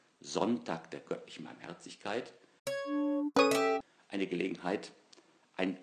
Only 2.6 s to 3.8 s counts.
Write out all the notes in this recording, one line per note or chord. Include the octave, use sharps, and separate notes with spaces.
C#5
D4
C#4 A4 B4 C#5 D#6
G4 E5